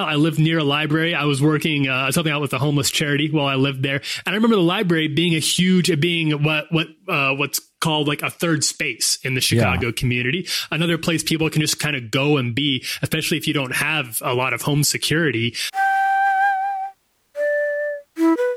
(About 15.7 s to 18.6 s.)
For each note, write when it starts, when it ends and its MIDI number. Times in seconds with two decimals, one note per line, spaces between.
15.74 16.84 79
17.36 17.94 74
18.18 18.36 64
18.37 18.51 71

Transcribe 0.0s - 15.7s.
I lived near a library. I was working uh, something out with a homeless charity while I lived there, and I remember the library being a huge, being what what uh, what's called like a third space in the Chicago yeah. community. Another place people can just kind of go and be, especially if you don't have a lot of home security.